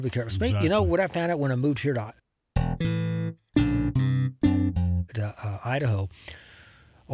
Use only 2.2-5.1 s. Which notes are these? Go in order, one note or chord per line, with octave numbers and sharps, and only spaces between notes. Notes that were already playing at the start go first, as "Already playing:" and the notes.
E1
A2 E3
A#1 A2 C#3 D4
G2 C3
F#2 C4 D4
F2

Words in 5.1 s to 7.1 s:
to uh, Idaho. A